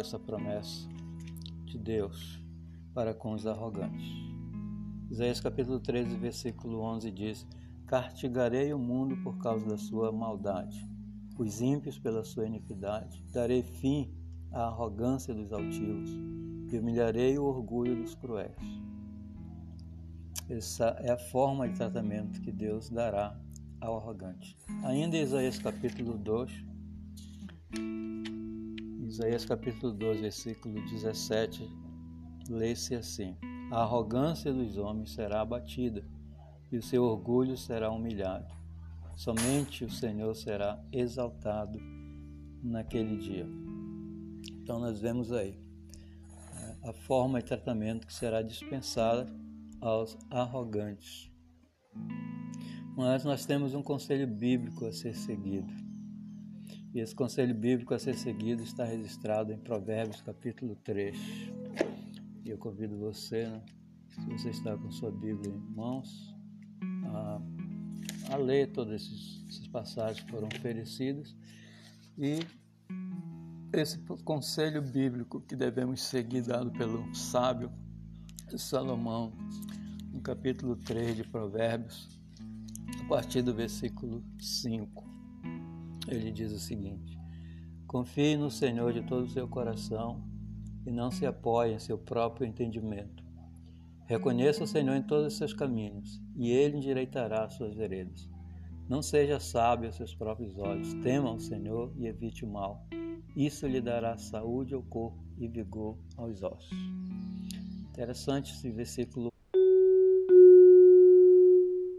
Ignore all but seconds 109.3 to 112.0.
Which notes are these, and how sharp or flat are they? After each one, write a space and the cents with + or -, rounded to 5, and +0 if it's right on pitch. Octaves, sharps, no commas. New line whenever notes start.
F#4 +25
F#4 -25